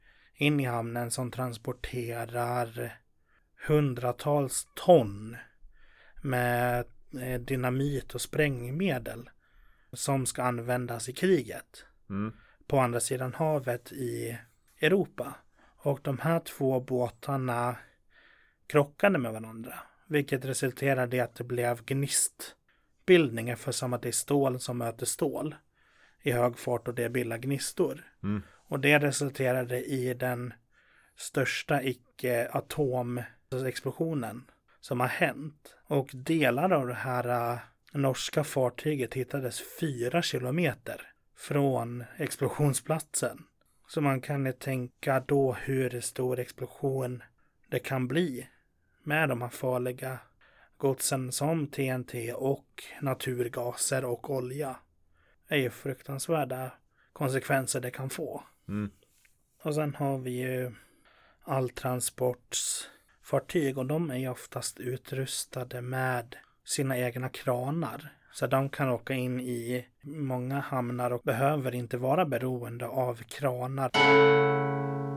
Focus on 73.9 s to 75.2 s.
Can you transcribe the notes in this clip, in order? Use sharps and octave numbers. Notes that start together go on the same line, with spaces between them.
C#3 A3 E4 F#5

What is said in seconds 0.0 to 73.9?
in i hamnen som transporterar hundratals ton med eh, dynamit och sprängmedel som ska användas i kriget Mm. på andra sidan havet i Europa. Och de här två båtarna krockade med varandra. Vilket resulterade i att det blev gnistbildningar för som att det är stål som möter stål i hög fart och det bildar gnistor. Mm. Och det resulterade i den största icke-atomexplosionen som har hänt. Och delar av det här äh, norska fartyget hittades fyra kilometer från explosionsplatsen. Så man kan ju tänka då hur stor explosion det kan bli med de här farliga godsen som TNT och naturgaser och olja. Är ju fruktansvärda konsekvenser det kan få. Mm. Och sen har vi ju alltransportsfartyg och de är ju oftast utrustade med sina egna kranar. Så de kan åka in i många hamnar och behöver inte vara beroende av kranar